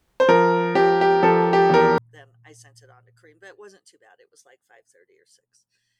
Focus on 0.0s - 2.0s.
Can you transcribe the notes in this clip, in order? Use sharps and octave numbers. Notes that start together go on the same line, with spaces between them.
C5
F3 A#4
F3 G4
G4
F3 A4
G4
E2 A#4